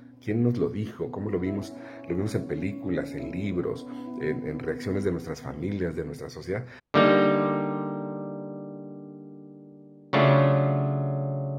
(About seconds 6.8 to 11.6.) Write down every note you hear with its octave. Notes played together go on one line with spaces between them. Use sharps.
D3 G3 A#3 D#4
C#3 F#3 A3 D4 F4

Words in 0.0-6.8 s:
¿Quién nos lo dijo? ¿Cómo lo vimos? Lo vimos en películas, en libros, en, reacciones de nuestras familias, de nuestra sociedad.